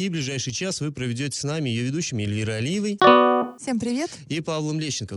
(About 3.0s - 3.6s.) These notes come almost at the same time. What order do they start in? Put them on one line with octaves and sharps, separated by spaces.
F#4 D5 B3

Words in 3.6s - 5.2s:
Всем привет. И Павлом Лещенко.